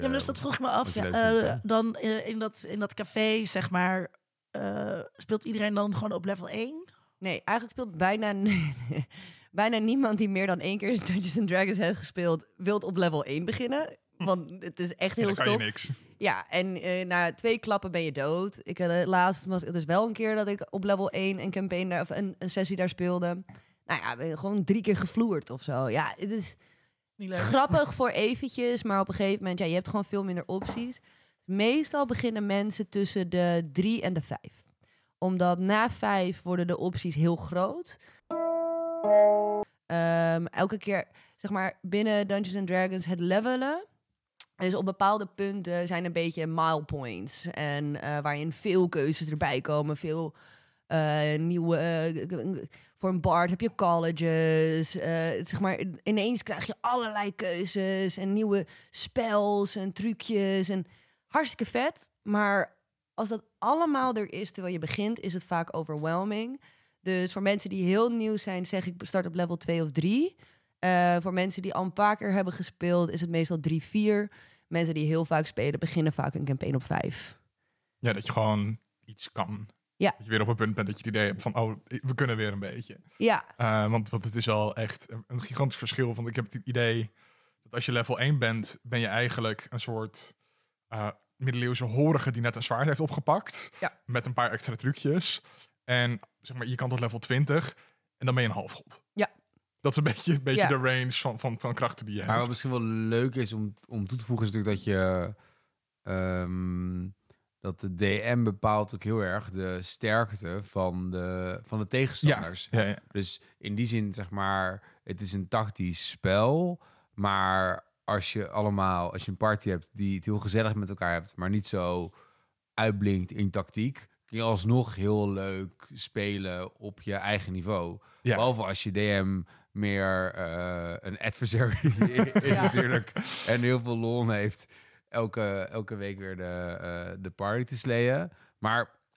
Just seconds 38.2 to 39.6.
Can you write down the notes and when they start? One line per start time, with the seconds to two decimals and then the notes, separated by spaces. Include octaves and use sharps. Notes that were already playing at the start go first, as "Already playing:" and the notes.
38.31 E4
39.04 G#3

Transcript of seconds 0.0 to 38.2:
Ja, maar dus dat vroeg ik me af. eh, dan eh, in, dat, in dat café, zeg maar, eh, speelt iedereen dan gewoon op level 1? Nee, eigenlijk speelt bijna, bijna niemand die meer dan één keer Dungeons and Dragons heeft gespeeld, wilt op level 1 beginnen. Want het is echt heel stom. niks. Ja, en eh, na twee klappen ben je dood. Ik had uh, laatst was het dus wel een keer dat ik op level 1 een campaign daar, of een, een sessie daar speelde. Nou ja, ben je gewoon drie keer gevloerd of zo. Ja, het is Niet Het is leuk. grappig voor eventjes, maar op een gegeven moment, ja, je hebt gewoon veel minder opties. Meestal beginnen mensen tussen de drie en de vijf. Omdat na vijf worden de opties heel groot.